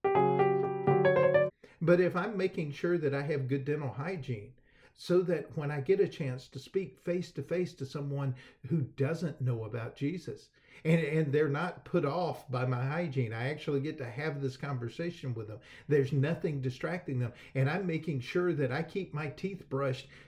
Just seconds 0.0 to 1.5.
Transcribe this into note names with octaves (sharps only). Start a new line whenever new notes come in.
G4
C#3 F#3 G#4
G4
G4
D3 F#3 G4
C#5
C5
C#5
D5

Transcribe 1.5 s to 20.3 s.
But if I'm making sure that I have good dental hygiene, so that when I get a chance to speak face to face to someone who doesn't know about Jesus and, and they're not put off by my hygiene, I actually get to have this conversation with them. There's nothing distracting them. And I'm making sure that I keep my teeth brushed